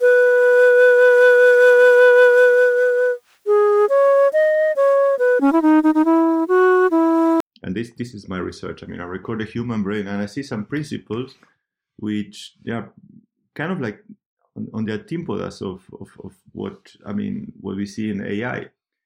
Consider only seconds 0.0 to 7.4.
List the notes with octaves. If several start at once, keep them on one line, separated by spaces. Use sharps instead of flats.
B4
G#4
C#5
D#5
C#5
B4
C#4
E4
D#4
D#4
D#4
E4
F#4
E4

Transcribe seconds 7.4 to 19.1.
And this, this is my research. I mean, I record the human brain and I see some principles which they are kind of like on, on the antipodas of, of, of what, I mean, what we see in AI.